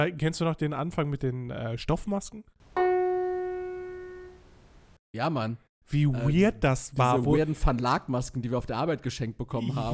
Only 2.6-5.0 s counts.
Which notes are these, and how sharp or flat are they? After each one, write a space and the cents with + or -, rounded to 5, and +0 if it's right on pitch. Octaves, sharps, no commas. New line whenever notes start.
F#4 -25